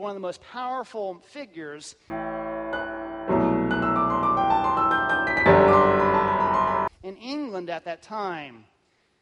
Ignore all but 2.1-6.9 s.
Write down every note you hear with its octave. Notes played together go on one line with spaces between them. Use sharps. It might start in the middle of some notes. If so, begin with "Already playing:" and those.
Already playing: A1 A2
F#6
C2 B2 F#3 A3
F#6
E6
D6
C6
D6
G5
A5
C6
E6
G6
G6
B6
B6
G1 F#2 D3 G3 A6
D6
C6
B5
A5
B5
B5
C6
B5